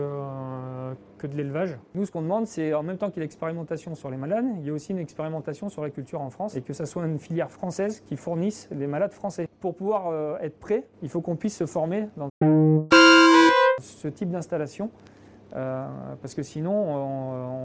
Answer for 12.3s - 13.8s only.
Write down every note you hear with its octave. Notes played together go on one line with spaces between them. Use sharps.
D#3
E4 C5 F6
B4